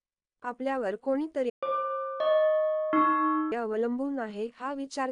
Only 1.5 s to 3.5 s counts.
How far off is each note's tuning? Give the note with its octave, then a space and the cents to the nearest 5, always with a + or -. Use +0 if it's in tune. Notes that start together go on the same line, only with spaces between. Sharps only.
C5 +40 D6 +15
D#5 +0 C#6 -10
D#4 +0 C#6 +0 E6 +15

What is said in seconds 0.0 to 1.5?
आपल्यावर कोणीतरी